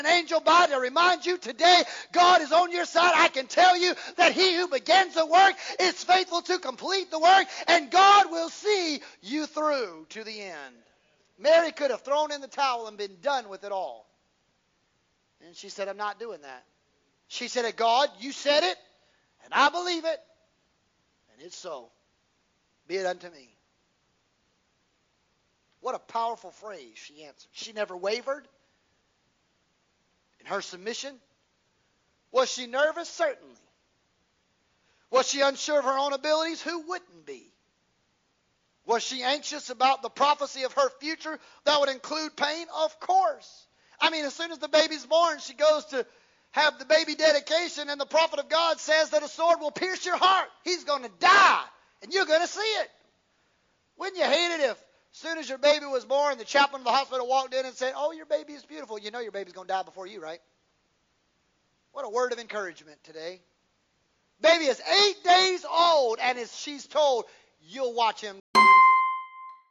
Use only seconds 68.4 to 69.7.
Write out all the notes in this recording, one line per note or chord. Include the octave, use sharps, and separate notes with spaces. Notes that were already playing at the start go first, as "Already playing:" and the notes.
C6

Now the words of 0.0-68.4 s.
an angel by to remind you today God is on your side, I can tell tell you that he who begins the work is faithful to complete the work, and God will see you through to the end. Mary could have thrown in the towel and been done with it all. And she said, I'm not doing that. She said, God, you said it, and I believe it, and it's so. Be it unto me. What a powerful phrase she answered. She never wavered in her submission. Was she nervous? Certainly. Was she unsure of her own abilities? Who wouldn't be? Was she anxious about the prophecy of her future that would include pain? Of course. I mean, as soon as the baby's born, she goes to have the baby dedication, and the prophet of God says that a sword will pierce your heart. He's going to die, and you're going to see it. Wouldn't you hate it if, as soon as your baby was born, the chaplain of the hospital walked in and said, Oh, your baby is beautiful? You know your baby's going to die before you, right? What a word of encouragement today. Baby is eight days old, and she's told, You'll watch him